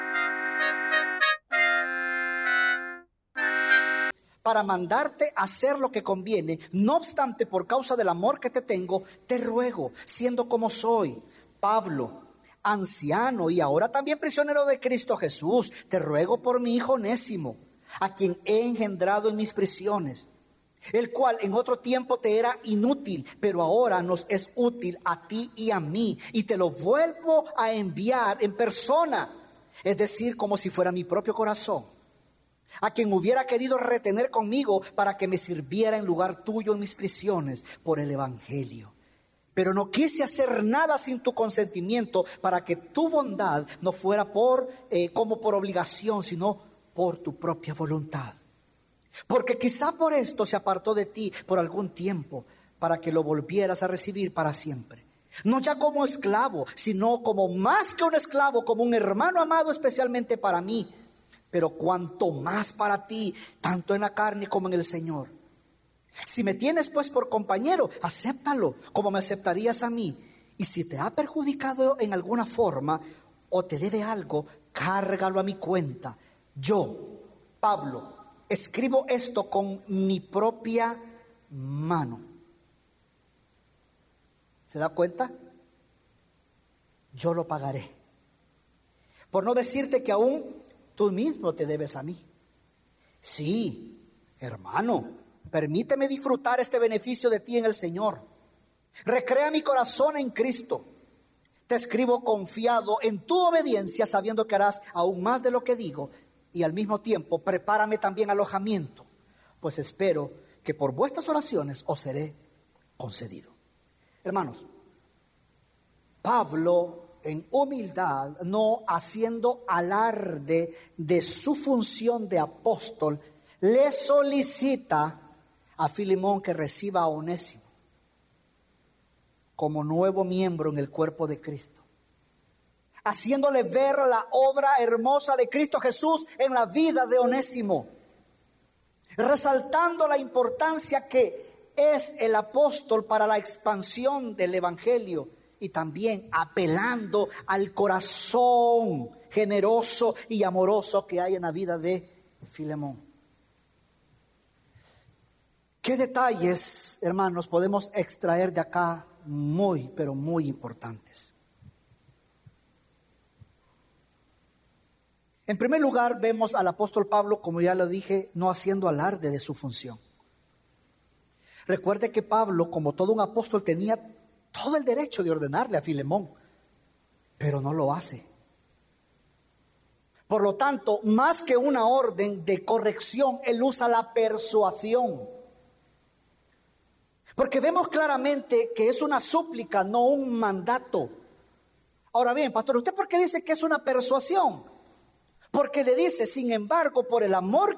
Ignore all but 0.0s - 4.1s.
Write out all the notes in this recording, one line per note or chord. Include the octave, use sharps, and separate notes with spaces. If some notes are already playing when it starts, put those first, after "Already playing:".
Already playing: C4 D#4 F#4
D#5 F5
C#5 D#5
C#5 D#5
C#5 D#5
C4 F4 D#5 F5
E5 F#5
C4 D#4 F#4 G5 A5
F5 G5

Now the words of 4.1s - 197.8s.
para mandarte a hacer lo que conviene, no obstante, por causa del amor que te tengo, te ruego, siendo como soy, Pablo, anciano y ahora también prisionero de Cristo Jesús, te ruego por mi hijo Onésimo, a quien he engendrado en mis prisiones, el cual en otro tiempo te era inútil, pero ahora nos es útil a ti y a mí, y te lo vuelvo a enviar en persona, es decir, como si fuera mi propio corazón, a quien hubiera querido retener conmigo para que me sirviera en lugar tuyo en mis prisiones por el Evangelio pero no quise hacer nada sin tu consentimiento para que tu bondad no fuera por eh, como por obligación, sino por tu propia voluntad. Porque quizá por esto se apartó de ti por algún tiempo, para que lo volvieras a recibir para siempre. No ya como esclavo, sino como más que un esclavo, como un hermano amado especialmente para mí, pero cuanto más para ti, tanto en la carne como en el Señor. Si me tienes pues por compañero, acéptalo como me aceptarías a mí. Y si te ha perjudicado en alguna forma o te debe algo, cárgalo a mi cuenta. Yo, Pablo, escribo esto con mi propia mano. ¿Se da cuenta? Yo lo pagaré. Por no decirte que aún tú mismo te debes a mí. Sí, hermano, Permíteme disfrutar este beneficio de ti en el Señor. Recrea mi corazón en Cristo. Te escribo confiado en tu obediencia, sabiendo que harás aún más de lo que digo. Y al mismo tiempo, prepárame también alojamiento, pues espero que por vuestras oraciones os seré concedido. Hermanos, Pablo en humildad, no haciendo alarde de su función de apóstol, le solicita a Filimón que reciba a Onésimo como nuevo miembro en el cuerpo de Cristo, haciéndole ver la obra hermosa de Cristo Jesús en la vida de Onésimo, resaltando la importancia que es el apóstol para la expansión del Evangelio y también apelando al corazón generoso y amoroso que hay en la vida de Filemón. ¿Qué detalles, hermanos, podemos extraer de acá muy, pero muy importantes? En primer lugar, vemos al apóstol Pablo, como ya lo dije, no haciendo alarde de su función. Recuerde que Pablo, como todo un apóstol, tenía todo el derecho de ordenarle a Filemón, pero no lo hace. Por lo tanto, más que una orden de corrección, él usa la persuasión. Porque vemos claramente que es una súplica, no un mandato. Ahora bien, pastor, ¿usted por qué dice que es una persuasión? Porque le dice, sin embargo, por el amor